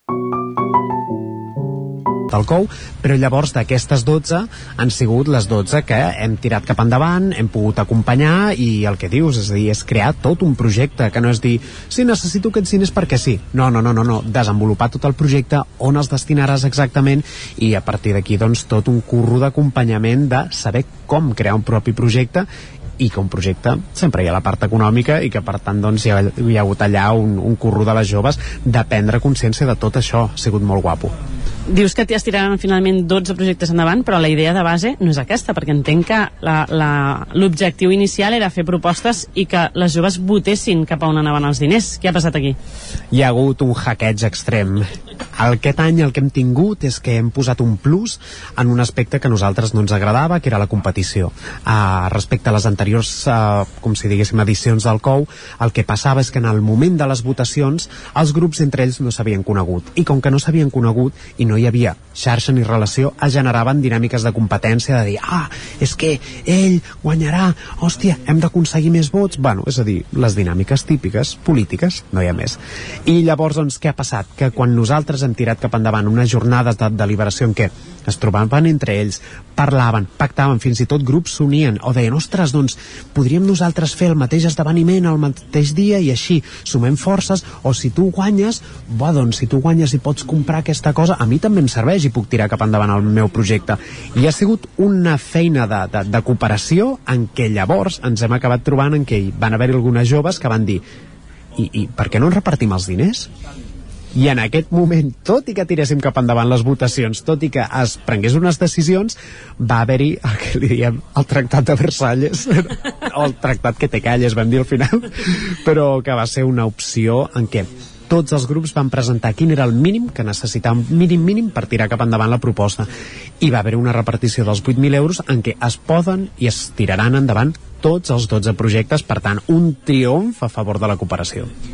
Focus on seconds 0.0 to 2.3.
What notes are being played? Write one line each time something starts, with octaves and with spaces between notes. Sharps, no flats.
B2 F#3 C#6
D6
B2 G3 C#6
B5
A5
A2 F#3
C#3 G3
B2 G3 B5